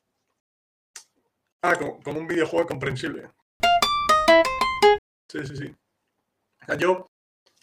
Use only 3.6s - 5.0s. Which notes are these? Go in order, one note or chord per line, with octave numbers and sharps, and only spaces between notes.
F5
D6
D#5
E4
C5
C6
G#4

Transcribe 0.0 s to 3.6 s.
Ah, como, un videojuego comprensible.